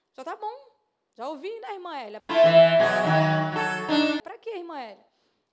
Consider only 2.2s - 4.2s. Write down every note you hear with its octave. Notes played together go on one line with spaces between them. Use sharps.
A3 E4 F4
E3 E5
B2 F#3 G#4
D#3 F#3
F#3 A4
D4 D#4